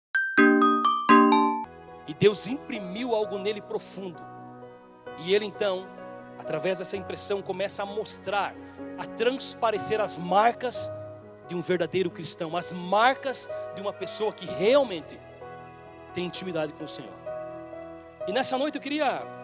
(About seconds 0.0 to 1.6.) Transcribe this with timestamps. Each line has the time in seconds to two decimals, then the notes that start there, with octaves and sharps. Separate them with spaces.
0.15 G6
0.38 A#3 D4 G4 G6
0.62 D#6
0.85 D6
1.09 A#3 D4 G4 C6
1.32 A5